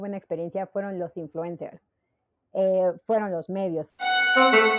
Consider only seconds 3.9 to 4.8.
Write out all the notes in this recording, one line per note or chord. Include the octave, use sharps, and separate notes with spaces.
F#5
C4 F#5
A3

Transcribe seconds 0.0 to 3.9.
buena experiencia, fueron los influencers, eh, fueron los medios,